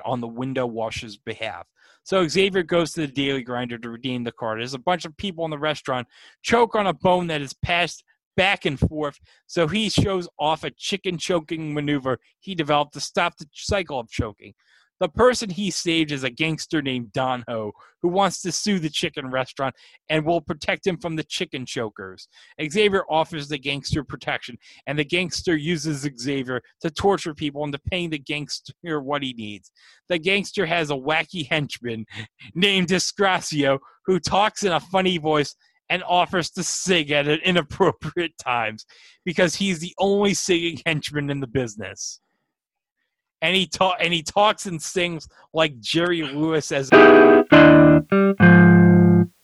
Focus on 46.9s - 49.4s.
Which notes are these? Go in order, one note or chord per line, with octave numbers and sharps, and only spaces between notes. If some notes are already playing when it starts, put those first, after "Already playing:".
B3 D#4 E4 G4 G#4
D#2 D4 E4 D5 D#5 C6
G3
G#2 F3